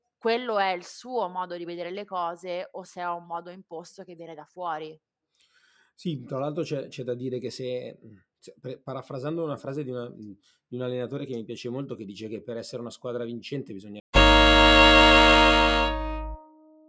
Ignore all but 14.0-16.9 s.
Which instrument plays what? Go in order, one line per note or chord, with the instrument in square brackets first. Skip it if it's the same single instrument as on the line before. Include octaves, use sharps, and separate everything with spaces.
[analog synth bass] G#1 [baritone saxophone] A#3 [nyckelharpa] D#4 [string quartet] C#5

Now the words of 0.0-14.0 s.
quello è il suo modo di vedere le cose o se è un modo imposto che viene da fuori. Sì, tra l'altro c'è, c'è da dire che se parafrasando una frase di, una, di, un allenatore che mi piace molto, che dice che per essere una squadra vincente bisogna